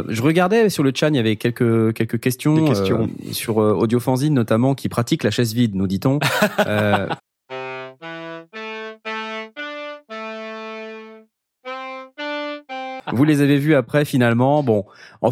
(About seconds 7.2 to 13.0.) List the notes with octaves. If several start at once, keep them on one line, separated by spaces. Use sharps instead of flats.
C3
E3
A3
A3
D4
A3
C4
D4
C4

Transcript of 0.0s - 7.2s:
je regardais sur le chat, il y avait quelques quelques questions, Des questions. euh, sur euh, Audiofanzine notamment qui pratique la chaise vide, nous dit-on. Euh,